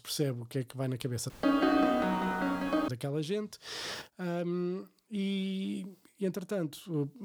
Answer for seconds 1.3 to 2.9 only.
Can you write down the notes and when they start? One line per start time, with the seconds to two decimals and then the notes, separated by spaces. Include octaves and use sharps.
1.43 C#4 D#4
1.62 D#4 F#4
1.83 B3
2.02 F#3
2.22 F#3
2.41 C#4
2.61 C#4
2.73 D#4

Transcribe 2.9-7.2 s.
daquela gente. Um, e, e, entretanto,